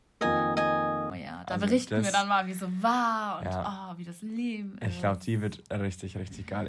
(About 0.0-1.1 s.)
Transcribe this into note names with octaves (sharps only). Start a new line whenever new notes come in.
F2 D#3 A#3 F4 A#4 D#5 G#5
D#5 G#5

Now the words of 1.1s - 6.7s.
Oh ja, da also berichten das, wir dann mal, wie es so war und ja. oh, wie das Leben ist. Ich glaube, die wird richtig, richtig geil.